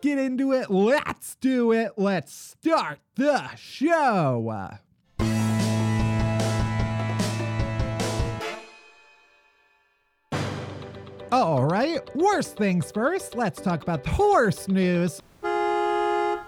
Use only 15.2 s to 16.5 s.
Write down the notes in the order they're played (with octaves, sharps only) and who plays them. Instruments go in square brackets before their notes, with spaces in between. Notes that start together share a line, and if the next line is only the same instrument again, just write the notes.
[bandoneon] F4 G#4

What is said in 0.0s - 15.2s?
get into it. Let's do it. Let's start the show. All right, worst things first. Let's talk about the horse news